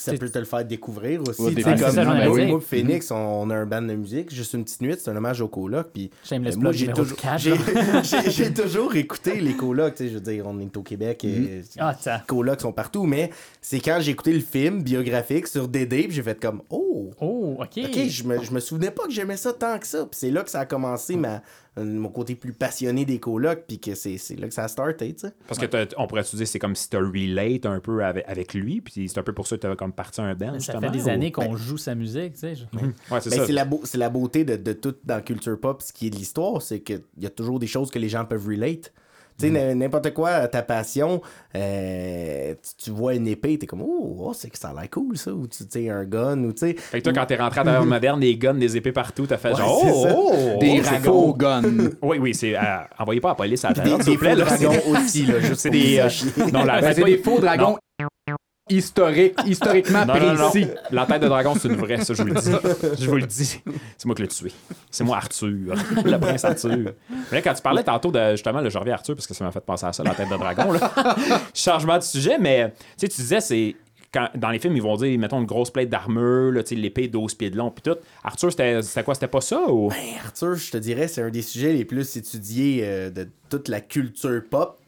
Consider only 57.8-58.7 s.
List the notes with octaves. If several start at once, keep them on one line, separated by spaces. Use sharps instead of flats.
D3
D3